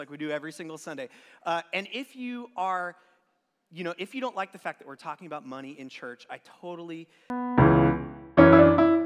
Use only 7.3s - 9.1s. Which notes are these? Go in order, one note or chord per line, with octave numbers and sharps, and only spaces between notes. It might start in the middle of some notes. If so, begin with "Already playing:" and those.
Already playing: B3
C#2 C#3 E3
F#2 E3 C#4
E4
D4
E4